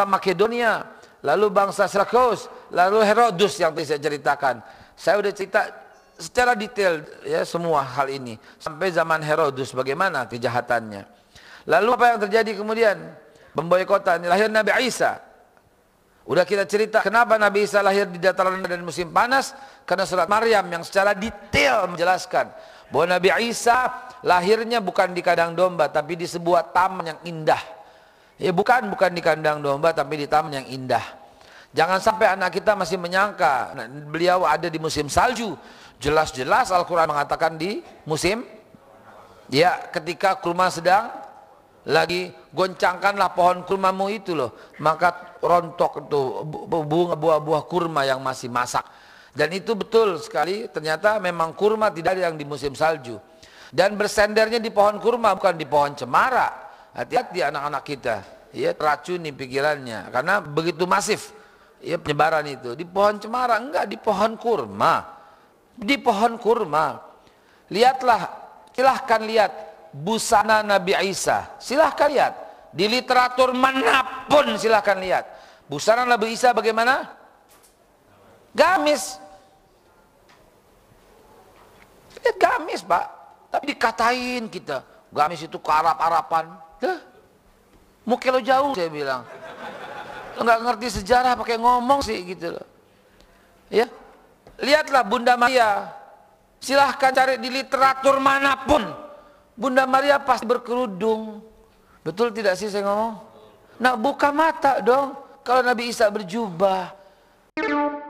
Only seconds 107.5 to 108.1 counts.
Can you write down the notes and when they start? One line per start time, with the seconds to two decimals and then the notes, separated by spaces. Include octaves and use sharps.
107.57 D#4
107.62 A4
107.68 D4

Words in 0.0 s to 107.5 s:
Makedonia lalu bangsa Syracuse lalu Herodus yang tadi saya ceritakan saya udah cerita secara detail ya semua hal ini sampai zaman Herodus bagaimana kejahatannya. Lalu apa yang terjadi kemudian? Pemboikotan lahir Nabi Isa. Udah kita cerita kenapa Nabi Isa lahir di dataran dan musim panas karena surat Maryam yang secara detail menjelaskan bahwa Nabi Isa lahirnya bukan di kandang domba tapi di sebuah taman yang indah. Ya bukan bukan di kandang domba tapi di taman yang indah. Jangan sampai anak kita masih menyangka nah, beliau ada di musim salju. Jelas-jelas Al-Quran mengatakan di musim ya ketika kurma sedang lagi goncangkanlah pohon kurmamu itu loh. Maka rontok itu bunga buah-buah kurma yang masih masak. Dan itu betul sekali ternyata memang kurma tidak ada yang di musim salju. Dan bersendernya di pohon kurma bukan di pohon cemara hati-hati anak-anak kita ya teracuni pikirannya karena begitu masif ya penyebaran itu di pohon cemara enggak di pohon kurma di pohon kurma lihatlah silahkan lihat busana Nabi Isa. Silahkan lihat. Di literatur mana pun silahkan lihat. Busana Nabi Isa bagaimana? Gamis. Ya, gamis pak. Tapi dikatain kita. Gamis itu ke Arab-Arapan. Mau kilo jauh saya bilang. Enggak ngerti sejarah pakai ngomong sih gitu loh. Ya. Lihatlah Bunda Maria. Silahkan cari di literatur mana pun Bunda Maria pasti berkerudung. Betul tidak sih saya ngomong? Nah buka mata dong. Kalau Nabi Isa berjubah.